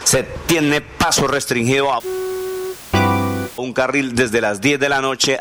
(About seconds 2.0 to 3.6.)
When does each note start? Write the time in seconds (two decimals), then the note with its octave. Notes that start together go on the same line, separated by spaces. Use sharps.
2.03 F#4
2.94 G2 F3 C4 E4 F#4 G4 B4 D6